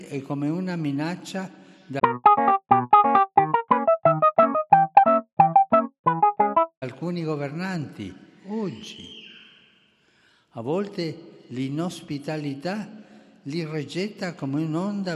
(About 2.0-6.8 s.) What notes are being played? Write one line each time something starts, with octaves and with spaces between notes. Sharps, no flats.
B2 A#4
G#4
A#3 C#4
G4
B2 G4
G#4
A#3 C#4
G4
D#3 G4
A#4
A#3 C#4 B4
E5
D#3 E5
D#5
A#3 C#4 E5
D#5
E3 G5
G5
A#3 C#4 E5
E3 G5
G5
A#3 C#4 E5
E3 B4
G#4
G#3 C#4 G#4
E4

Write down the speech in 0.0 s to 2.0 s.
e come una minaccia da